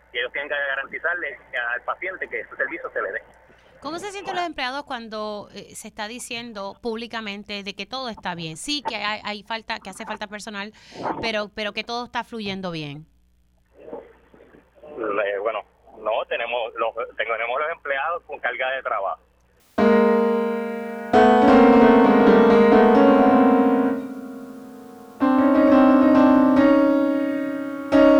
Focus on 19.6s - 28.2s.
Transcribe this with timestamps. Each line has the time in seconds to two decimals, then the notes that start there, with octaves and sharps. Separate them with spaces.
19.78 G#3 A#3
21.13 A3 B3
21.42 C#4
21.48 A#3 C4
21.72 A#3
21.81 A3 B3
22.04 G#3 A#3
22.20 A#3
22.26 G3 A3
22.49 G#3 A#3
22.72 A3 B3
22.95 C#4
23.07 C4
23.19 B3
23.31 A#3 C4
25.20 C4 D4
25.37 C#4 D#4
25.55 C#4 D#4
25.67 C#4
25.71 C4 D4
25.89 D4
26.01 D#4
26.15 C4 D4
26.56 C#4 D#4
27.92 C#4 D#4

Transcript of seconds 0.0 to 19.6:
y ellos tienen que garantizarle al paciente que ese servicio se le dé. ¿Cómo se sienten los empleados cuando eh, se está diciendo públicamente de que todo está bien? Sí, que hay, falta, que hace falta personal, pero, pero que todo está fluyendo bien. bueno, no tenemos los tenemos los empleados con carga de trabajo.